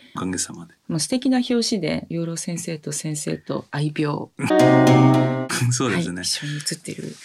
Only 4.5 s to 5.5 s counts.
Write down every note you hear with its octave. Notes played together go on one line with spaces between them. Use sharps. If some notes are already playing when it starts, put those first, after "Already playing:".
Already playing: F#3 D#4
C3
C3
C3